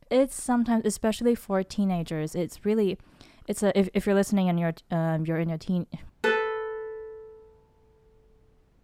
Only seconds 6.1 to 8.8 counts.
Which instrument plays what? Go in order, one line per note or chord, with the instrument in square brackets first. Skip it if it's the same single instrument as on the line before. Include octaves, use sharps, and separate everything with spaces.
[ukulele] A4 B4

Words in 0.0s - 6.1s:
it's sometimes especially for teenagers it's really it's a if, if you're listening and you're um you're in your teen